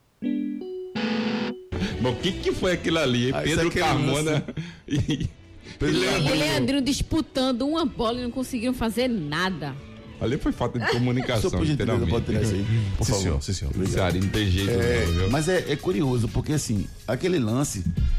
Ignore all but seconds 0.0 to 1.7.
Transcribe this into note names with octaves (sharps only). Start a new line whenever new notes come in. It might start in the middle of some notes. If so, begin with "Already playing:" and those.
G#3 B3 D4
F#4
G#3 A3 B3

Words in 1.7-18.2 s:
Mas o que, que foi aquilo ali? hein? Ah, Pedro é Carmona e E Leandrinho. Leandrinho disputando uma bola e não conseguiram fazer nada. Ali foi falta de comunicação, Só por gentileza, pode tirar isso aí, por Sim, favor. senhor, sim, senhor. Ari não tem jeito, É, não, viu? mas é, é curioso, porque assim, aquele lance,